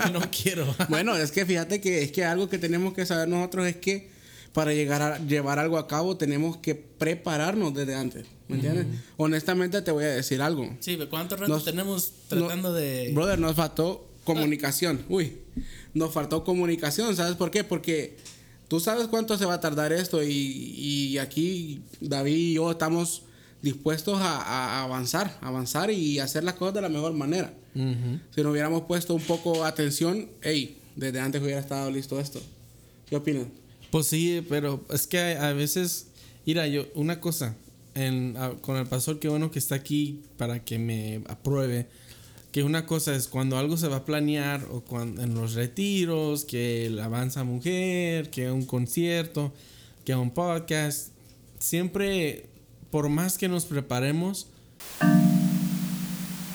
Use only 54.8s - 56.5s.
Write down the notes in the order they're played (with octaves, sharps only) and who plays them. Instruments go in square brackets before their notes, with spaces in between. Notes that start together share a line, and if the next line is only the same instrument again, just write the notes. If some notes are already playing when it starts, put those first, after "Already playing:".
[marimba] D#3 F3 F#3 A#3 D4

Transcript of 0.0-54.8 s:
no quiero. Bueno, es que fíjate que es que algo que tenemos que saber nosotros es que para llegar a llevar algo a cabo tenemos que prepararnos desde antes, ¿me entiendes? Honestamente te voy a decir algo. Sí, pero ¿cuánto rato Nos- tenemos tratando No, de...? Brother, nos faltó comunicación. Uy, nos faltó comunicación, ¿sabes por qué? Porque tú sabes cuánto se va a tardar esto y, y aquí David y yo estamos dispuestos a, a avanzar, avanzar y hacer las cosas de la mejor manera. Si nos hubiéramos puesto un poco atención, hey, desde antes hubiera estado listo esto. ¿Qué opinas? Pues sí, pero es que a, veces, mira, yo, una cosa, en, a- con el pastor, qué bueno que está aquí para que me apruebe, que una cosa es cuando algo se va a planear o cuando, en los retiros, que el avanza mujer, que un concierto, que un podcast, siempre por más que nos preparemos,